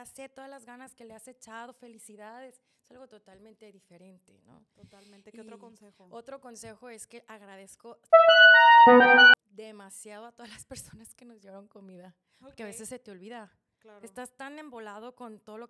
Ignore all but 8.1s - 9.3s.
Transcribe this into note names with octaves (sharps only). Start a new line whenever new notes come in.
E5
F#6
A#5
B3
G5
F#6